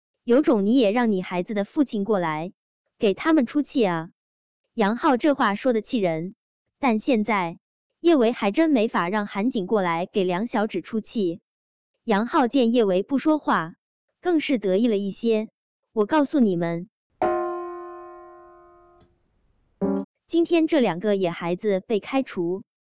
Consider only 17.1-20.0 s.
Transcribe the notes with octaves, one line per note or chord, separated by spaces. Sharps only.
F4 D#5 F#5
G3 C#4